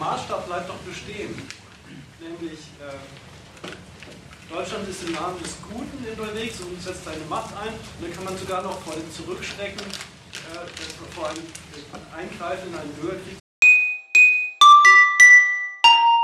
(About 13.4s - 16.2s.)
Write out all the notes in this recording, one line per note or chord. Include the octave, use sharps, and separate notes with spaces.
D#7
D#7
D6
B6
B6
A#5